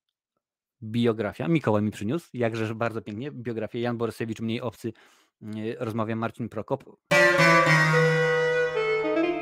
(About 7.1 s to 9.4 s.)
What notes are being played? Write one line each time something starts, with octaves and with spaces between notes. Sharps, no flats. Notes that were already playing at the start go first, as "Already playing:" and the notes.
F3 D5
C#5
E3
C5
D#3
B4
A4
D#4
E4
F4